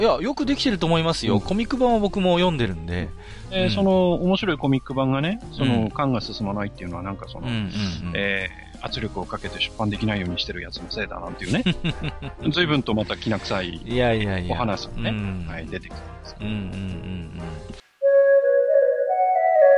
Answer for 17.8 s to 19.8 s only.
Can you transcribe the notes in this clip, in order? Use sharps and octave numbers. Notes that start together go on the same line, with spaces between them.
C#5
B4
D#5
C#5
B4
F#5
E5
D#5
C#5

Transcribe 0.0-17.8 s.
いやいや、よくできてると思いますよ。うんコミック版は僕も読んでるんで。うんでその、面白いコミック版がね、そうの、ん缶が進まないっていうのは、なんかその。えー圧力をかけて出版できないようにしてるやつのせいだなんていうね、随分とまたきな臭いいやいやいや。お話がね、うんはい、出てきたんですけうんうんうんうん。